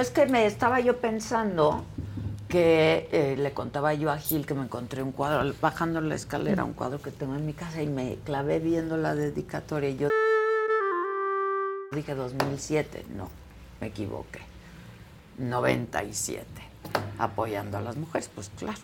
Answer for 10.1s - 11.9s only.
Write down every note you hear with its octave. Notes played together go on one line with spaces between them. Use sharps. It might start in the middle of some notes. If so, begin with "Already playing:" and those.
Already playing: A4
A4
G4
F4
G4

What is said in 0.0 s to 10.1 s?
Es que me estaba yo pensando que eh, le contaba yo a Gil que me encontré un cuadro, bajando la escalera, un cuadro que tengo en mi casa y me clavé viendo la dedicatoria y yo